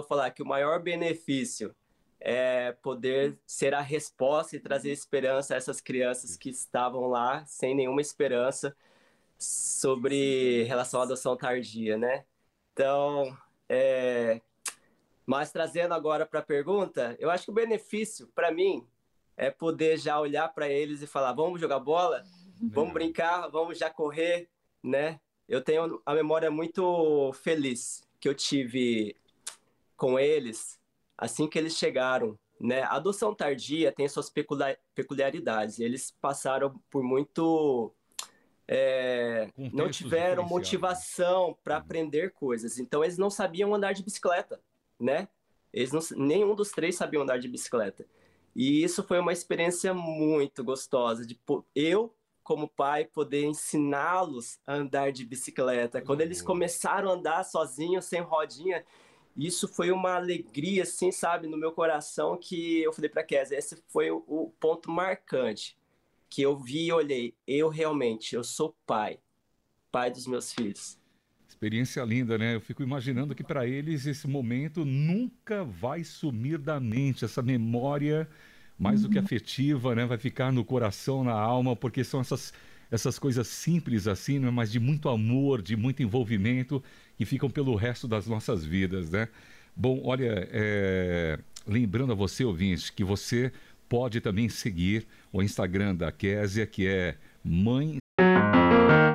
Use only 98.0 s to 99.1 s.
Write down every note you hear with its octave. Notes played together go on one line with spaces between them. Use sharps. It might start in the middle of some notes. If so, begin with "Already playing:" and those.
F#3
G#2
F2
A#3
D#3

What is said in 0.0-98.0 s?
vou falar que o maior benefício é poder ser a resposta e trazer esperança a essas crianças que estavam lá sem nenhuma esperança sobre relação à adoção tardia, né? Então, é... mas trazendo agora para a pergunta, eu acho que o benefício para mim é poder já olhar para eles e falar: vamos jogar bola, vamos brincar, vamos já correr, né? Eu tenho a memória muito feliz que eu tive com eles assim que eles chegaram. Né? A adoção tardia tem suas peculiaridades. Eles passaram por muito. É, não tiveram motivação para uhum. aprender coisas. Então, eles não sabiam andar de bicicleta. Né? Eles não, nenhum dos três sabiam andar de bicicleta. E isso foi uma experiência muito gostosa. De, eu como pai, poder ensiná-los a andar de bicicleta. Quando eles começaram a andar sozinhos, sem rodinha, isso foi uma alegria, assim, sabe, no meu coração, que eu falei para Kézia, esse foi o, o, ponto marcante, que eu vi e olhei, eu realmente, eu sou pai, pai dos meus filhos. Experiência linda, né? Eu fico imaginando que para eles esse momento nunca vai sumir da mente, essa memória mais do que afetiva, né? Vai ficar no coração, na alma, porque são essas, essas coisas simples assim, né? mas de muito amor, de muito envolvimento, que ficam pelo resto das nossas vidas, né? Bom, olha, é... lembrando a você, ouvinte, que você pode também seguir o Instagram da Késia, que é Mãe